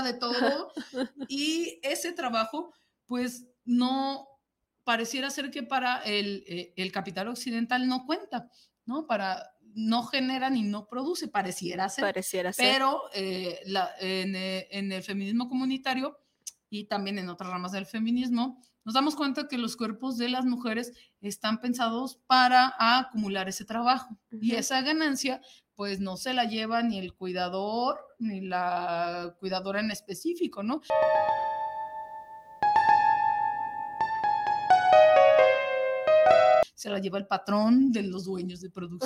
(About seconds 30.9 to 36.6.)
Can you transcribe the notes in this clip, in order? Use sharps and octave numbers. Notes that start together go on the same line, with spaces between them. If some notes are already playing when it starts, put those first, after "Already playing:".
Already playing: C#5 D#5 A5
A5
G#5
A5
G#5
A5
G#5
A5
G#5
G#5
F#5
D#5
C#5
C5
D#5
F#5
E5